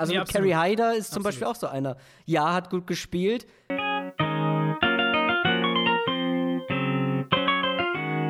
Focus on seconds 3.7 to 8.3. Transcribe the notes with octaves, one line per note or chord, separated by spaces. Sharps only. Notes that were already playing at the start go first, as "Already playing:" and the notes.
Already playing: F#3 C#4
G#4 G#5
D#3 G#3 C#4 D#4 D#5
F#3 A#3 C#4 F4 F5
F4 F5
D#4 D#5
F4 F5
F3 A#3 C#4 F#4 F#5
C#6
C6
A#4 A#5
F3 C4 C5 C6
C#3 F#3 C4
F#3 C#4 C5 C6
C#5 C#6
C5 C6
F4 F5
D#3 G#3 C#4 F#4 F#5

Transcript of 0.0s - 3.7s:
Also nee, mit Kerry Hyder ist zum absolut. Beispiel auch so einer. Ja, hat gut gespielt,